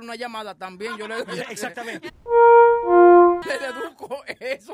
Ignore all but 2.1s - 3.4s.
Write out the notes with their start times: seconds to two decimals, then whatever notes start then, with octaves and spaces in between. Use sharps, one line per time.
2.29 A#4
2.86 F4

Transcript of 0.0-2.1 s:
una llamada también, yo le, Exactamente.